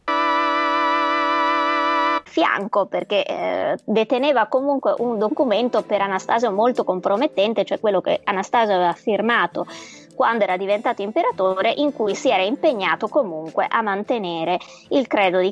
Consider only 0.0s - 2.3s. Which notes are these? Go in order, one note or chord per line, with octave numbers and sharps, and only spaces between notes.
D4 E4 B4 D5 B5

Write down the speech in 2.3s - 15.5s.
fianco perché eh, deteneva comunque un documento per Anastasio molto compromettente, cioè quello che Anastasio aveva firmato quando era diventato imperatore, in cui si era impegnato comunque a mantenere il credo di